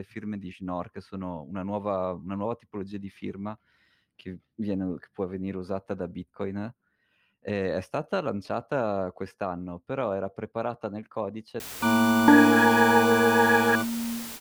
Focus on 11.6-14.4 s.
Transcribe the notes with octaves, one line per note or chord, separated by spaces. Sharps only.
A2 A#3 D6 F#6
D4 A#4 G#5